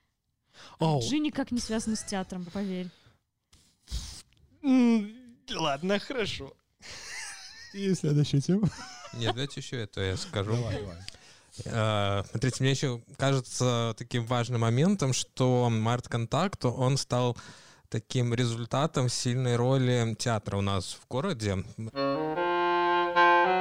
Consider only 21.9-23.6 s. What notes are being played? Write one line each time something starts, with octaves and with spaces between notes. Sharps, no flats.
C#3
D#3
F3
F3
F#3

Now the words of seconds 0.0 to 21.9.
Ау. G никак не связано с театром, поверь. Ладно, хорошо. И следующая тема. Нет, давайте еще это я скажу. Давай, давай. Э, Смотрите, мне еще кажется таким важным моментом, что Март Контакт, он стал таким результатом сильной роли театра у нас в городе.